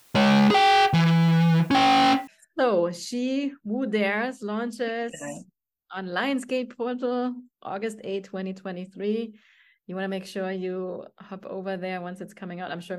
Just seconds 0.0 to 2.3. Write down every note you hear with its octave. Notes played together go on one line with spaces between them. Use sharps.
G#3 C#5
G#4 G5
E3
C#4 G5